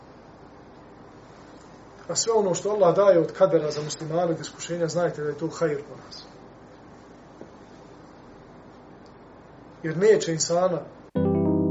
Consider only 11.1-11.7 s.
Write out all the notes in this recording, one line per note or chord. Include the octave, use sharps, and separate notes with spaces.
F#2 E3 G3 C4 B4
G4
E4
D#4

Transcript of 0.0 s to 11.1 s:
A sve ono što Allah daje od kadera za muslimane od iskušenja, znajte da je to hajr po nas. Jer neće insana